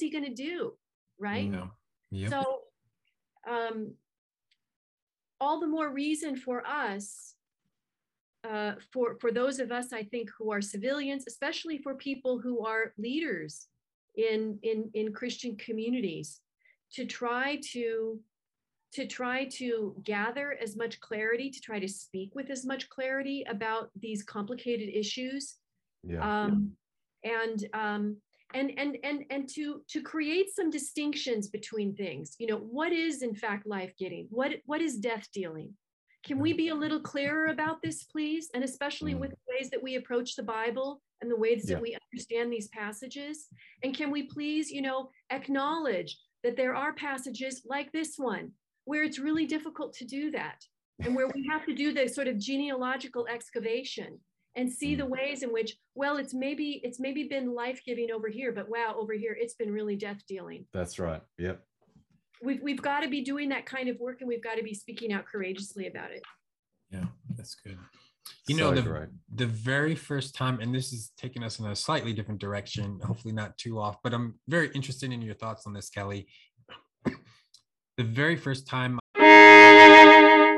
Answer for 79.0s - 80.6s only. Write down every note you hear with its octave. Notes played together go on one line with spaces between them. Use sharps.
D#4 G#4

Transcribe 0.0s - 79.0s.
he going to do? Right. No. Yep. So, um, all the more reason for us, uh, for, for those of us, I think, who are civilians, especially for people who are leaders in, in, in Christian communities, to try to to try to gather as much clarity, to try to speak with as much clarity about these complicated issues. Yeah. Um, and um, and and and and to to create some distinctions between things. You know, what is in fact life getting? What what is death dealing? Can we be a little clearer about this, please? And especially mm. with the ways that we approach the Bible and the ways yeah. that we understand these passages. And can we please, you know, acknowledge that there are passages like this one where it's really difficult to do that and where we have to do the sort of genealogical excavation and see the mm. ways in which well it's maybe it's maybe been life-giving over here but wow over here it's been really death dealing that's right yep we've, we've got to be doing that kind of work and we've got to be speaking out courageously about it yeah that's good you know the, the very first time and this is taking us in a slightly different direction hopefully not too off but i'm very interested in your thoughts on this kelly the very first time